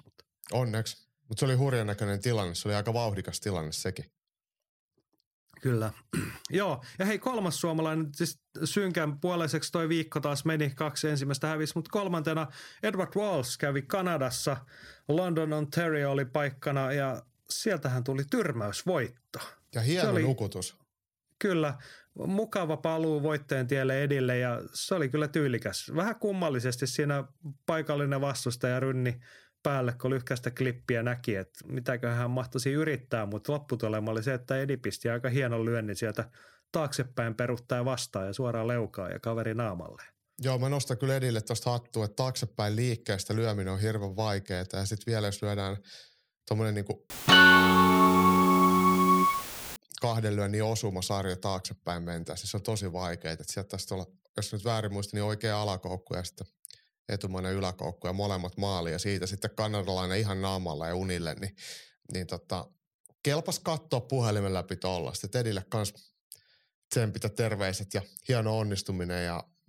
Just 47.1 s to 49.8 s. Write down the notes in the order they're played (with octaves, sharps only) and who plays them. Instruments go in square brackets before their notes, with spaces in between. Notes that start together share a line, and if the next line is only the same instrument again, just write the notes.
[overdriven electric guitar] F#3 C#4 [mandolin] A4 F#6 [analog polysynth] C#6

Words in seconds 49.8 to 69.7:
kahden lyönnin osumasarja taaksepäin mentäessä, se on tosi vaikeaa, että sieltä tästä olla, jos nyt väärin muista, niin oikea alakoukku ja sitten etumainen yläkoukku ja molemmat maali. Ja siitä sitten kanadalainen ihan naamalla ja unille, niin niin tota, kelpas katsoa puhelimen läpi tollasta. Tedille kans tsempitä terveiset ja hieno onnistuminen ja